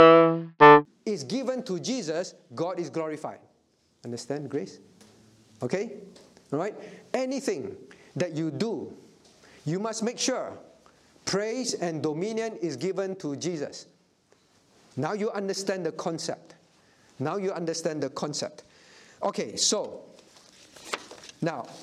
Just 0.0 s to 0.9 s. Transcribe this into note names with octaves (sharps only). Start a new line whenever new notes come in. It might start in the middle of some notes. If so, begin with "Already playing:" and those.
Already playing: E3
D3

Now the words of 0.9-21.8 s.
is given to Jesus, God is glorified. Understand, Grace? Okay? All right? Anything that you do, you must make sure praise and dominion is given to Jesus. Now you understand the concept. Now you understand the concept. Okay, so now,